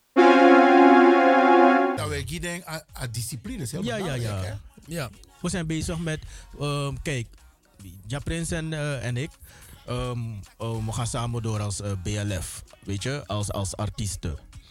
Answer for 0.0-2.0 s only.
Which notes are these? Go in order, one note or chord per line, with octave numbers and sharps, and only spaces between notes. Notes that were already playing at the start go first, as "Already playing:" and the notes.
C4 C#4 F4 F#4 F5 G#5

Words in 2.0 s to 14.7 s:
dat wij gieden aan, aan discipline. is heel Ja, ja, ja. ja. We zijn bezig met, ehm, kijk, Ja Prins en, eh, en ik, ehm, eh, we gaan samen door als eh, BLF, weet je, als, als artiesten.